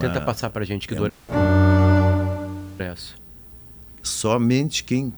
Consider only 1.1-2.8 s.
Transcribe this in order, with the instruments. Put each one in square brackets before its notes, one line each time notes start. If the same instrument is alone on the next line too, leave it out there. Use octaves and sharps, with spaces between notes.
[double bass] F#2 D4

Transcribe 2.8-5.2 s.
um- é essa. somente quem